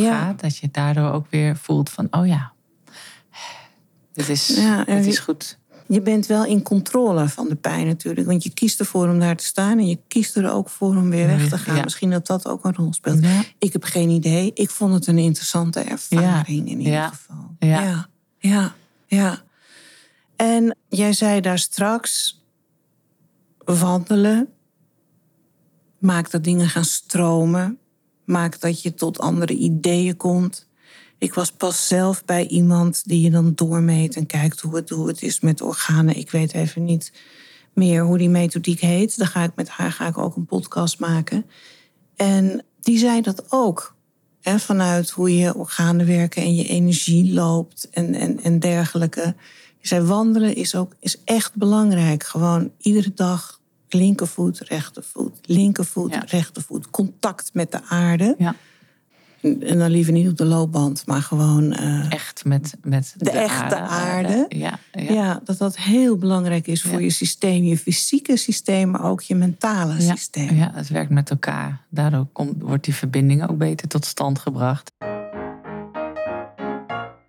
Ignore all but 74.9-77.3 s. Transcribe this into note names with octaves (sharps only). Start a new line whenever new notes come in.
A#1 A#2 G#3 D#4 D#5
G#1 G#2 F3 G#3
D#2 D#3 G#3
D#2 D#3 A#3 D#4 D#5
D#5
G#2 F3 A#3 C#4
F2 C#3 F3 G#3 C#4
A#1 A#2 A#3 C#5 F5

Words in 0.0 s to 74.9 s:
Ja. Dat je daardoor ook weer voelt van, oh ja, dit is, Ja, dit is goed. Je bent wel in controle van de pijn natuurlijk. Want je kiest ervoor om daar te staan. En je kiest er ook voor om weer weg te gaan. Misschien dat dat ook een rol speelt. Ik heb geen idee. Ik vond het een interessante ervaring in ieder geval. Ja, ja, ja. En jij zei daar straks wandelen maakt dat dingen gaan stromen, maakt dat je tot andere ideeën komt. Ik was pas zelf bij iemand die je dan doormeet en kijkt hoe het, hoe het is met organen. Ik weet even niet meer hoe die methodiek heet. Daar ga ik met haar ga ik ook een podcast maken. En die zei dat ook. Hè, vanuit hoe je organen werken en je energie loopt en, en, en dergelijke. Zei wandelen is ook is echt belangrijk. Gewoon iedere dag linkervoet, rechtervoet, linkervoet, Ja. rechtervoet. Contact met de aarde. Ja, En dan liever niet op de loopband, maar gewoon. eh, echt met, met de, De echte aarde. Ja, ja. ja. dat dat heel belangrijk is voor Ja. je systeem, je fysieke systeem, maar ook je mentale Ja, systeem. ja, het werkt met elkaar. Daardoor komt, wordt die verbinding ook beter tot stand gebracht.